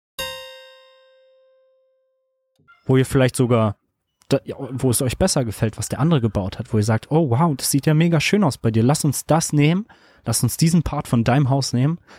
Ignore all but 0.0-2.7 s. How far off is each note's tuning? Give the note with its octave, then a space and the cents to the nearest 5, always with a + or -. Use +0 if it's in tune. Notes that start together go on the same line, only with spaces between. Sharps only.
C5 +0 A#5 +0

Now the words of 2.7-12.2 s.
Wo ihr vielleicht sogar, wo es euch besser gefällt, was der andere gebaut hat, wo ihr sagt, oh wow, das sieht ja mega schön aus bei dir, lass uns das nehmen, lass uns diesen Part von deinem Haus nehmen